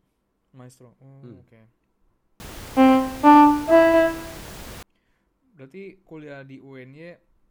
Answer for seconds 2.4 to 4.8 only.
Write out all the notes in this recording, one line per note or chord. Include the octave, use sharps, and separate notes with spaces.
C4
D4
E4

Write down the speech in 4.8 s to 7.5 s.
Berarti kuliah di UNY